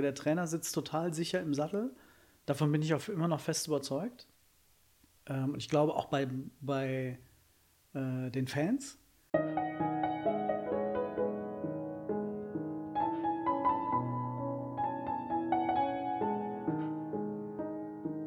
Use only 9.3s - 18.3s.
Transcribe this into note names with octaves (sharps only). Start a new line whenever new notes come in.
D#3 D#5
F#5
D#3 G#5
F#5
G#3 E5
D#5
B4
G#3 C#5
B4
G#3 B4
D#3
G#3
D#3
G#5
E4 A5
G#5
C#4 B5
B5
A5
A5
B2 B5
C#4
G#5
C#4 A5
A5
E4 G#5
F#5
F#5
C#4 G#5
G#3 A5
D#3
G#3
D#4
D#3